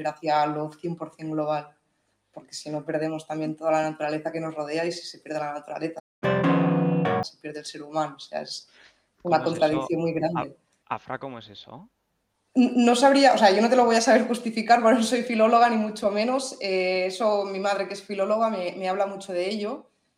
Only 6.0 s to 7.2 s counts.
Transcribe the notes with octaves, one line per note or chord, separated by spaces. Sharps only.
F2 C3 G3 C5 D5
D#3 F3 B3 C#4 C5
B1 G#2 A#4 C#5 F#5